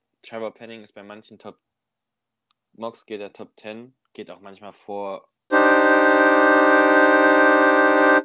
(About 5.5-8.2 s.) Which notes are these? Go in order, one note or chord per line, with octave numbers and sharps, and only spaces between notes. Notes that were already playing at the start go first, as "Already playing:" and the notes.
D4 D#4 G4 C5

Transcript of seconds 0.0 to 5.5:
Trevor Penning ist bei manchen Top Mox geht der Top 10, geht auch manchmal vor